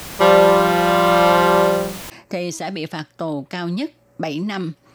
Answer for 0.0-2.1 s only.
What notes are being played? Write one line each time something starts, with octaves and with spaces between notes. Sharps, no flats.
F3 G3